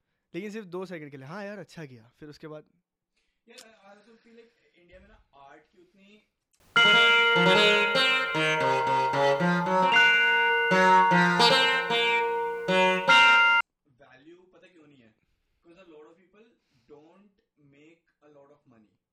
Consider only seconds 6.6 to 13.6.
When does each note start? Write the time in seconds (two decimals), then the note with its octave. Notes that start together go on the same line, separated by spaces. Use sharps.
6.76 A#3 F6 C7 F#7
6.85 G#3
6.93 A#3
7.36 F3
7.46 F#3
7.55 G#3
7.95 C4
8.35 D#3
8.60 C3
8.87 C3
9.13 C#3
9.40 F3
9.66 F#3
9.82 C4
9.92 A#3 F#6 C7 F7
10.71 F#3
11.11 F3
11.39 A#3
11.50 C4
11.90 A#3
12.68 F#3
13.08 C4 A#5 F6 C7 F7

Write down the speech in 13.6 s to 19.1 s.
वैल्यू पता क्यों नहीं है? Because a lot of people don't make a lot of money